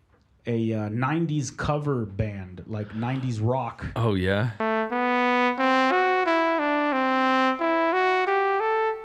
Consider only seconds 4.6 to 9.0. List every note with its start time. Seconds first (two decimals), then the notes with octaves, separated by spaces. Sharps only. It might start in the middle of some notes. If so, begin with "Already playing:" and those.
Already playing: A3
4.92 B3
5.58 C4
5.92 F#4
6.26 E4
6.59 D4
6.93 C4
7.60 E4
7.93 F#4
8.27 G4
8.60 A4